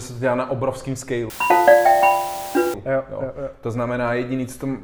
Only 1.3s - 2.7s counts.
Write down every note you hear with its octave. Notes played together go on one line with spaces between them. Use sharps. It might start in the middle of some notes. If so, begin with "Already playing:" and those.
B5
F4 A4 C5 F5 A5
D5 F5
E5 G5
G5 B5
D4 F4 B4